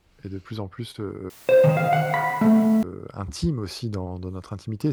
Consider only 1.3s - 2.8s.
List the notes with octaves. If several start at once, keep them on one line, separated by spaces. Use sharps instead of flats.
C5
D#3
F5
F#5
B5
A3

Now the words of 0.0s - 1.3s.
et de plus en plus